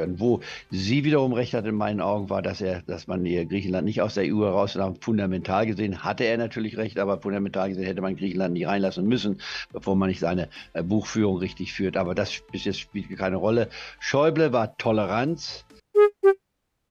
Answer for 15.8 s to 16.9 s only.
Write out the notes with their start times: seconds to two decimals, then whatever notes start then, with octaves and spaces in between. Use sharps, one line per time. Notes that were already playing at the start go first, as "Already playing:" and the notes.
15.95 G#4
16.23 G4